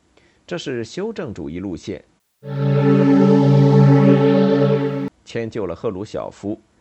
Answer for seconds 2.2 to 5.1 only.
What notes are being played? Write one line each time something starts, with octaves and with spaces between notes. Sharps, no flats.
C#3 G3 C#4 A4